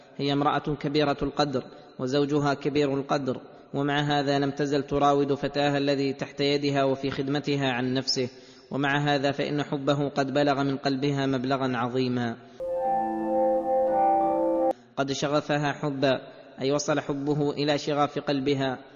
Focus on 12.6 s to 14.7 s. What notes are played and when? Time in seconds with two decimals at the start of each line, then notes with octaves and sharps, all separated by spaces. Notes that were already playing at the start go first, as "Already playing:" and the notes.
Already playing: F3 F4
12.68 A5
12.76 G5
12.84 A2 E3 A3 F5
12.96 E5
13.07 F5
13.18 F3 A3 C4 A5
13.52 A2 F3 C4
13.86 E3 G3 D4 A#5
14.20 A2 F3 A3 D6
14.55 A3 C4 E4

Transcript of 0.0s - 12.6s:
هي امرأة كبيرة القدر وزوجها كبير القدر ومع هذا لم تزل تراود فتاها الذي تحت يدها وفي خدمتها عن نفسه. ومع هذا فإن حبه قد بلغ من قلبها مبلغا عظيما.